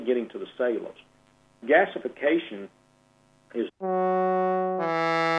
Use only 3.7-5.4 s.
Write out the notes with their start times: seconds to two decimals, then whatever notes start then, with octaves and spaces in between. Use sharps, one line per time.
3.82 F#3
4.80 E3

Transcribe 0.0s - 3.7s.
getting to the cellulose. Gasification is